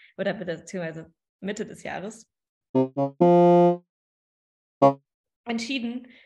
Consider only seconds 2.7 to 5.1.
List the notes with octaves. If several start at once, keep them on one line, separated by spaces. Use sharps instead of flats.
C3
C#3
F3
C#3